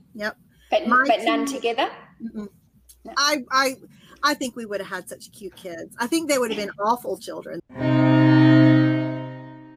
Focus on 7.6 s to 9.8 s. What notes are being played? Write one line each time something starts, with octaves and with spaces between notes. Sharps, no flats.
C3 D#4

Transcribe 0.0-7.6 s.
Yep. but My but none together. Mm-mm. I I I think we would have had such cute kids. I think they would have been awful children.